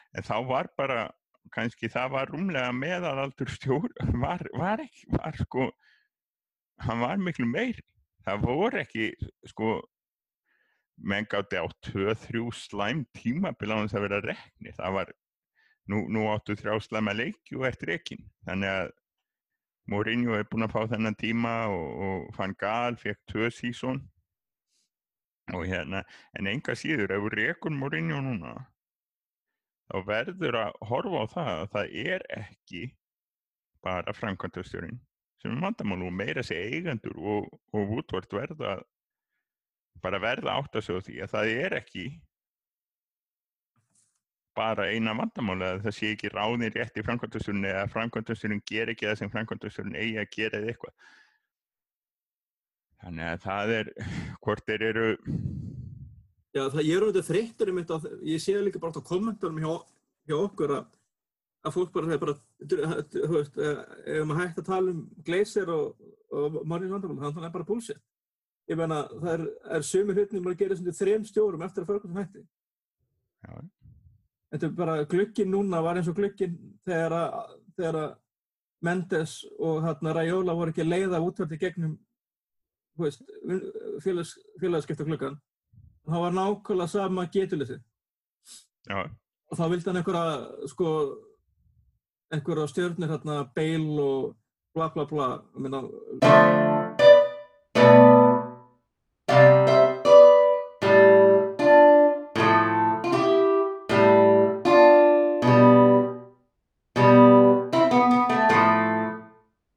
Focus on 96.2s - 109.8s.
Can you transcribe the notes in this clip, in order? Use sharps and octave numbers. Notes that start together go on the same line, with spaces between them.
D3 F3 A3 C5 E5
B4 D5
B2 A3 B4 D5
C3 G3 D5 F5
C5 E5
B4 D5
A2 G3
D4 F4
A2 F3 A3
F4
E4 G4
A2 G3
D4 F4
B2
G3
B2 G3
C4 E4
B3
B3
A3
A2 F3 A3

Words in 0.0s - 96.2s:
þá var bara kannski það var rúmlega meðalaldur stjóra var, var ekki, var sko hann var miklu meir það voru ekki sko menn gátti á 2-3 slæm tímabil á þess að rekni það var, nú, nú áttu þrjá slæma leikju eftir ekkin þannig að Mourinho er búin að fá þennan tíma og, og Van Gaal fekk tvö sísón og hérna en enga síður ef við rekum Mourinho núna þá verður að horfa á það að það er ekki bara framkvæmtastjórin sem er vandamál og meira sé eigendur og, og útvort verða bara verða átt að segja því að það er ekki bara eina vandamáli að það sé ekki ráðin rétt í framkvæmtasturinn eða framkvæmtasturinn ger ekki það sem framkvæmtasturinn eigi að gera eða eitthvað. Þannig að það er hvort þeir eru Já það ég er auðvitað þreyttur um þetta ég sé líka bara á kommentunum hjá, hjá okkur að, að fólk bara, bara þú veist, ef maður hægt að tala um gleysir og, og margir vandamáli þannig að það er bara búlsitt ég menna það er, er sömur hutnum að gera þrejum stjórum eftir að fölgum hætti. Já þetta er bara glukkin núna var eins og glukkin þegar að, þegar að Mendes og hérna Raiola voru ekki leiða útverði gegnum félags, félagskipta glukkan það var nákvæmlega sama getulisi og þá vildi hann einhverja sko einhverja stjörnir hérna, Bale og bla bla bla, meina,